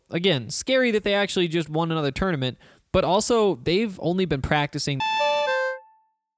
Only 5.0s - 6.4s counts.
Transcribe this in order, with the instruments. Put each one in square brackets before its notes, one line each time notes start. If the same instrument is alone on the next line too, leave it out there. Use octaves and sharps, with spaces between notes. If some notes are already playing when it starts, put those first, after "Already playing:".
Already playing: [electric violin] A5
[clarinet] D5
C5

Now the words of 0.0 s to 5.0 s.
again, scary that they actually just won another tournament, but also they've only been practicing.